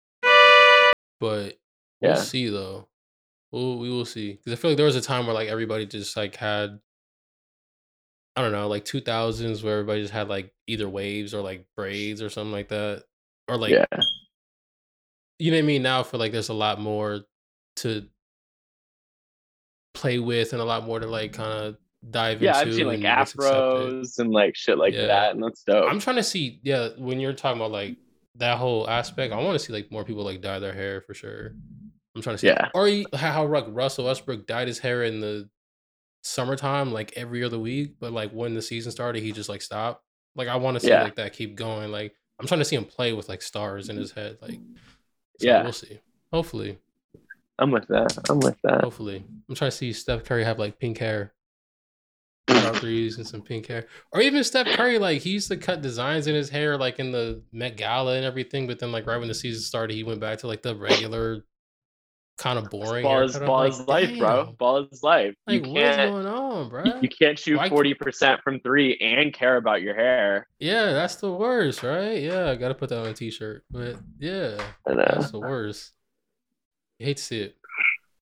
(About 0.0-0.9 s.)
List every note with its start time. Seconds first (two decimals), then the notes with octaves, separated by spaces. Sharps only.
0.24 B4 D5